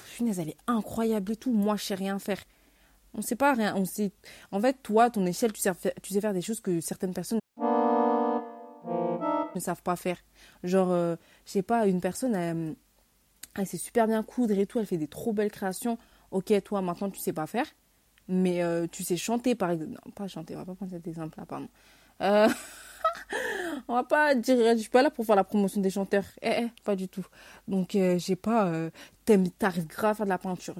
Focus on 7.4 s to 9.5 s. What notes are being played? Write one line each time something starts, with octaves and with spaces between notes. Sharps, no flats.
A#3 B3 D4
E3 F3 A#3
D4 D#4 E5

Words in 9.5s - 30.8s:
ne savent pas faire. Genre, euh, je sais pas, une personne, elle, sait super bien coudre et tout, elle fait des trop belles créations ok, toi maintenant tu sais pas faire, mais euh, tu sais chanter par exemple. Non, pas chanter, on va pas prendre cet exemple-là, pardon. Euh... on va pas dire, je suis pas là pour faire la promotion des chanteurs. Eh, eh pas du tout. Donc, euh, j'ai pas. Euh, T'arrives grave à faire de la peinture.